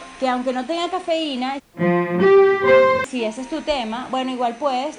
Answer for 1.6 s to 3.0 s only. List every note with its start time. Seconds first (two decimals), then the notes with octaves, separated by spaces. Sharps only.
1.79 F3
2.21 G4
2.66 C5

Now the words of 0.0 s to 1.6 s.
que aunque no tenga cafeína,